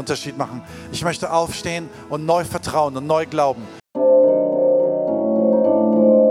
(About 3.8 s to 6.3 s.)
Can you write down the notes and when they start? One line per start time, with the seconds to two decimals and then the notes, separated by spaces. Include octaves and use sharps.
3.95 C3 D4
4.23 D#3
4.28 F#3
4.52 C3
4.80 D#3 F#3
5.07 A2 C#4
5.36 F3 G#3
5.52 D#4
5.64 A2 D4
5.92 F3 G#3